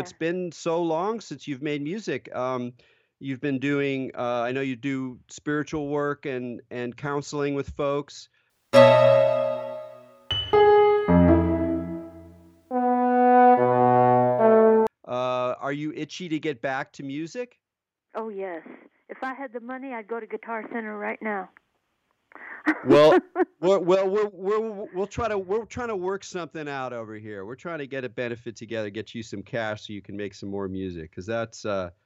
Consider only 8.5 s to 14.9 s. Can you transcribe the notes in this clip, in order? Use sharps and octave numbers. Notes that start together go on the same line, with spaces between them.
B2 C#5 D#5 E5 A5
F#7
G#4
F2
E4
B3
B2
A3